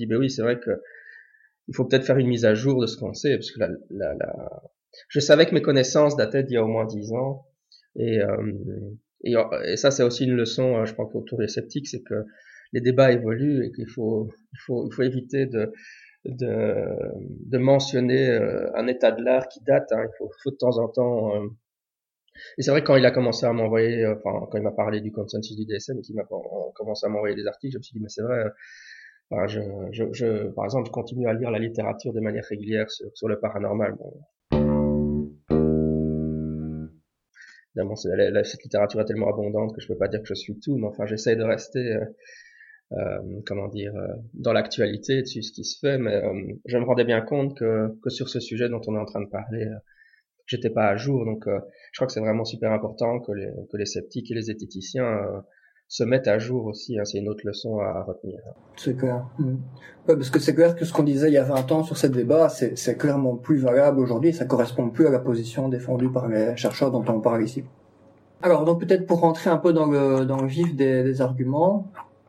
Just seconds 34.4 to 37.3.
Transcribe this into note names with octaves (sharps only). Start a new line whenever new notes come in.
D2
D#2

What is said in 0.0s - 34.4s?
ben oui, c'est vrai que il faut peut-être faire une mise à jour de ce qu'on sait, parce que la, la, la... je savais que mes connaissances dataient d'il y a au moins dix ans, et, euh, et, et, ça c'est aussi une leçon, je pense, autour des sceptiques, c'est que les débats évoluent et qu'il faut, il faut, il faut éviter de, de, de mentionner euh, un état de l'art qui date. Hein. Il faut, faut, de temps en temps. Euh... Et c'est vrai quand il a commencé à m'envoyer, euh, enfin quand il m'a parlé du consensus du DSM et qu'il m'a commencé à m'envoyer des articles, je me suis dit mais c'est vrai. Je, je, je, par exemple, je continue à lire la littérature de manière régulière sur, sur le paranormal.